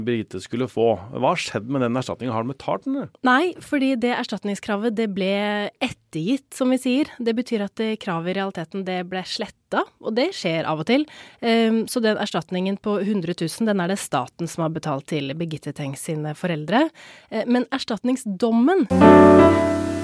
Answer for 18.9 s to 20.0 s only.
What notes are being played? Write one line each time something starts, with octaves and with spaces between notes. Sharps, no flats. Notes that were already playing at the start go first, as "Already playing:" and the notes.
Already playing: F#2 C4
F#3 A3 D4
E4